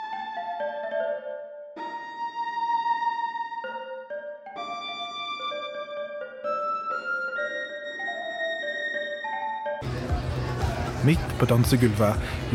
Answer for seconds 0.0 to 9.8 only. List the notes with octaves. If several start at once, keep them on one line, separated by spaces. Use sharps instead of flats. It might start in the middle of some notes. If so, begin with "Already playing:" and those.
Already playing: A5
G5
F5
D5
E5
D5
C5
D5
A#5
C5
D5
G5
F5 D6
F5
C5
D5
D5
D5
C5
D5 E6
C5 F6
C5
D5 A#6
D5
A#6
G5
F5
E5
F5
E5
D5
D5
A5
G5
A5
D5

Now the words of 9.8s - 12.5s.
Midt på dansegulvet